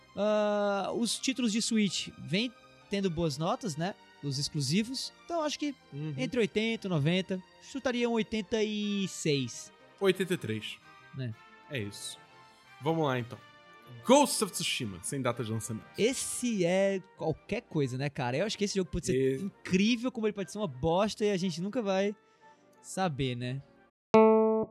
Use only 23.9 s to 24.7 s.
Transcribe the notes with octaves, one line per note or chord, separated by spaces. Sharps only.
A3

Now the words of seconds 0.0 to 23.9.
Ah, os títulos de Switch vêm tendo boas notas, né? Os exclusivos. Então, acho que Uhum. entre 80 e 90. Chutaria um 86. 83. Né. É isso. Vamos lá, então. Ghost of Tsushima, sem data de lançamento. Esse é qualquer coisa, né, cara? Eu acho que esse jogo pode ser Esse- incrível, como ele pode ser uma bosta e a gente nunca vai saber, né?